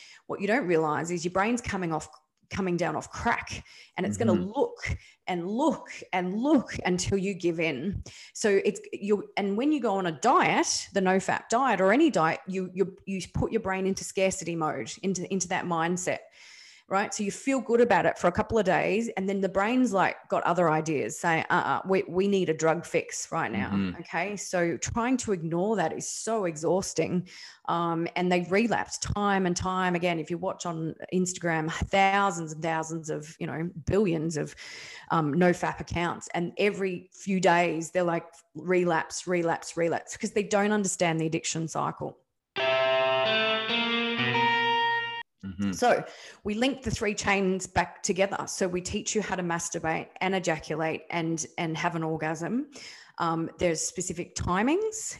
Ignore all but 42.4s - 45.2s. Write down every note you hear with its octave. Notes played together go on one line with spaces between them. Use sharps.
G4 E5
A3
A#3
B2
A#4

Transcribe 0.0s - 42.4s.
what you don't realize is your brain's coming off coming down off crack and it's mm-hmm. going to look and look and look until you give in so it's you and when you go on a diet the no fat diet or any diet you you you put your brain into scarcity mode into into that mindset right? So you feel good about it for a couple of days, and then the brain's like got other ideas saying, uh uh we, we need a drug fix right now. Mm-hmm. Okay. So trying to ignore that is so exhausting. Um, and they relapse time and time again. If you watch on Instagram, thousands and thousands of, you know, billions of um, no FAP accounts. And every few days, they're like relapse, relapse, relapse because they don't understand the addiction cycle.